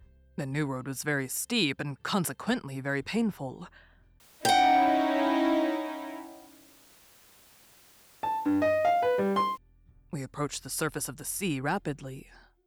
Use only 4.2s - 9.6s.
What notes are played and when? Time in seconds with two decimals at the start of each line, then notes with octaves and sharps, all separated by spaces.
4.45 C#4 D#4 E4 F#5 G5
8.23 A5
8.45 G2
8.62 D#5
8.85 F5
9.02 B4
9.18 G3
9.36 C6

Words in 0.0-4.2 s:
The new road was very steep and consequently very painful.